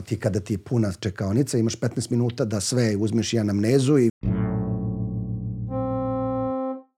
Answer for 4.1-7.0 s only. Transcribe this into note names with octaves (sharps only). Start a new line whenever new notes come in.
A#1 F#2 A2
C4